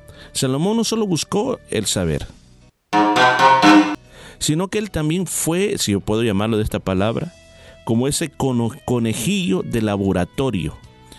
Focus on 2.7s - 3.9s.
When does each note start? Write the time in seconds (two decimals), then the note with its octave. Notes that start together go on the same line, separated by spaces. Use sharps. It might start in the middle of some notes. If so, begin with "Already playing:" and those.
2.93 G#2
3.16 B2
3.39 C3
3.62 G2